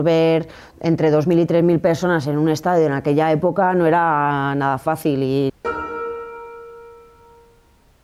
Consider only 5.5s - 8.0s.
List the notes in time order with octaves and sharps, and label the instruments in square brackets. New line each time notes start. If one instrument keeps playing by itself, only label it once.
[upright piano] A#4 E6 F6